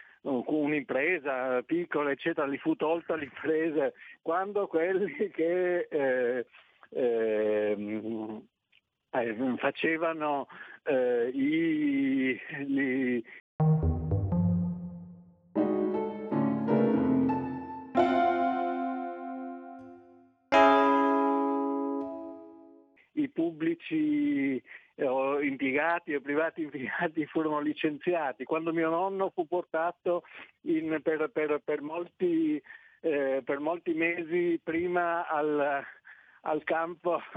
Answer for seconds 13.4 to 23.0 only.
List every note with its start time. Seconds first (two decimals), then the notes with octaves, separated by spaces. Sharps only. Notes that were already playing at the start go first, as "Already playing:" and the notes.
13.60 D#3
13.83 E2
14.11 G2
14.32 F3
15.56 G3 G#3 D#4 F#4
15.94 A4
16.31 A2 D3 C#4 F4
16.67 C#3 A3 A#3 D4 A#4 B4
16.94 F2 C3
17.29 A5
17.95 C4 F4 F#5
20.52 C#4 E4 G#4